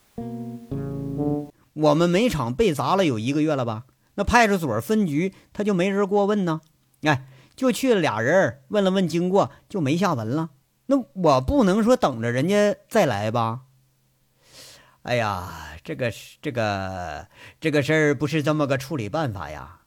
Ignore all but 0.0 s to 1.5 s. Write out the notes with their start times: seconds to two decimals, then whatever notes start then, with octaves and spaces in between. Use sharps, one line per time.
0.18 B2 A#3
0.71 A1 C#3
1.17 D3